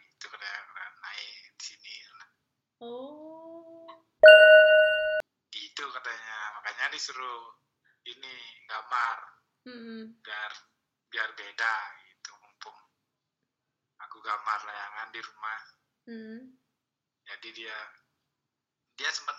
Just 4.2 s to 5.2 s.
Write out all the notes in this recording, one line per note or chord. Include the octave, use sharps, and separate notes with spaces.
D#5 F#6 F7